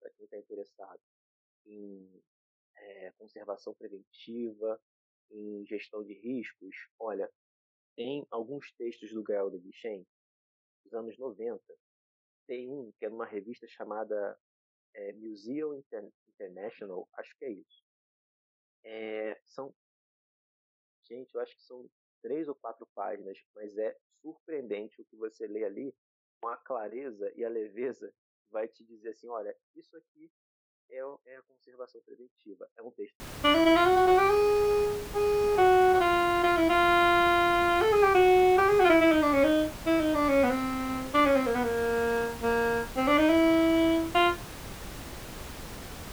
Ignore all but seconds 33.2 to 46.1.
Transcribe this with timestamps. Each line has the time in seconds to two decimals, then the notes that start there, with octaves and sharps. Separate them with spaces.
33.44 D4
33.54 E4
33.65 E4
33.76 F4
33.86 F#4
33.96 F#4
34.07 F#4
34.18 G4
34.29 G#4
35.15 G#4
35.58 F#4
35.94 F#4
36.00 F4
36.43 F4
36.57 E4
36.69 F4
37.81 A4
37.92 G#4
38.03 G4
38.15 F#4
38.58 G4
38.69 G#4
38.80 F#4
38.85 F4
38.89 E4
39.01 E4
39.11 D#4
39.22 D4
39.33 C#4
39.44 D#4
39.86 E4
40.00 D#4
40.15 D4
40.29 C#4
40.44 B3
40.50 C4
41.14 D4
41.26 C#4
41.36 C4
41.47 A#3
41.55 B3
41.64 A#3
42.42 A#3
42.97 C4
43.08 D4
43.18 D#4
43.29 E4
44.15 F4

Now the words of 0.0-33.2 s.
para quem está interessado em é, conservação preventiva, em gestão de riscos, olha, tem alguns textos do Gael de Guichen dos anos 90, tem um que é numa revista chamada é, Museum Inter International, acho que é isso. É, são, gente, eu acho que são três ou quatro páginas, mas é surpreendente o que você lê ali, com a clareza e a leveza, vai te dizer assim, olha, isso aqui é, é a conservação preventiva. É um texto